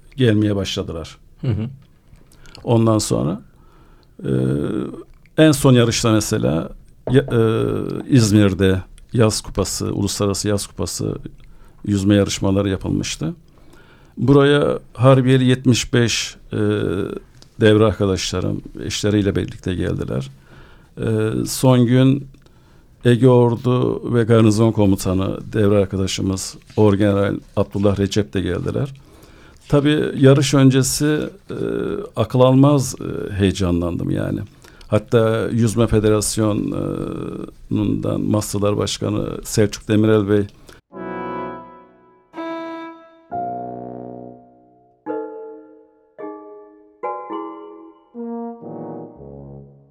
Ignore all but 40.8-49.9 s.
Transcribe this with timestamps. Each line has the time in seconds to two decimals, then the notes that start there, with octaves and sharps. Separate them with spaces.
40.93 B1 F3 F#3 B3 C#4 E4
42.35 E4
43.31 B1 F5
45.06 D#4 G4 A4 B4 C5 D#5
46.19 D#4 G4 G#4 D#5
47.03 F#4 G4 B4 C5 D5 G#5
47.30 E4 F#4 G#4 C6
48.16 A#3
48.62 A#2 D#3 E3 F#3 G#3 B3
49.17 C#2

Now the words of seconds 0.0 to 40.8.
gelmeye başladılar. Hı hı. Ondan sonra e, en son yarışta mesela e, İzmir'de yaz kupası, uluslararası yaz kupası yüzme yarışmaları yapılmıştı. Buraya Harbiyeli 75 e, devre arkadaşlarım eşleriyle birlikte geldiler. E, son gün Ege Ordu ve Garnizon Komutanı devre arkadaşımız Orgeneral Abdullah Recep de geldiler. Tabii yarış öncesi e, akıl almaz e, heyecanlandım yani. Hatta Yüzme Federasyonu'ndan Masterlar Başkanı Selçuk Demirel Bey